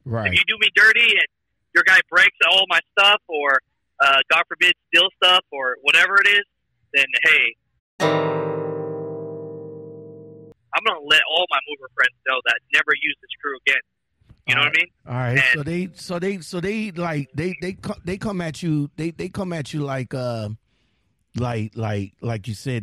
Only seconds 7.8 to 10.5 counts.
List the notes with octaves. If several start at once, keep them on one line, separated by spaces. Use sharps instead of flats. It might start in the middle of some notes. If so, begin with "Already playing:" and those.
A2 D#3 E3 G3 C4 A#5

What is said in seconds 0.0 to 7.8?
right. If you do me dirty and your guy breaks all my stuff, or uh, God forbid, steal stuff, or whatever it is, then hey,